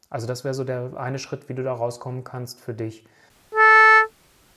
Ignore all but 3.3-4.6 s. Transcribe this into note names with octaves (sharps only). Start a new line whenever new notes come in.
A4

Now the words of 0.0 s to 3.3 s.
Also das wäre so der eine Schritt, wie du da rauskommen kannst für dich.